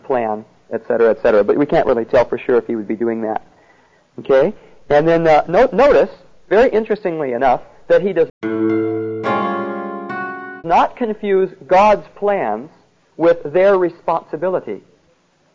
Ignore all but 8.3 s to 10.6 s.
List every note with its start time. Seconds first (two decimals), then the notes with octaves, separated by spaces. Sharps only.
8.43 A2
8.69 F5
9.24 G3 G#3 C#4 F4
10.09 F#4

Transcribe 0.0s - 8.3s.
plan, etc., etc. But we can't really tell for sure if he would be doing that. Okay? And then uh, no- notice, very interestingly enough, that he does